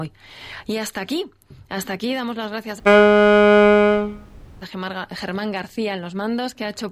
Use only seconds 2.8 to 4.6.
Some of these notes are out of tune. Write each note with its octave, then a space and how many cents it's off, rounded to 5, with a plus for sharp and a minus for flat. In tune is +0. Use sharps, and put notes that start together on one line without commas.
G#3 +0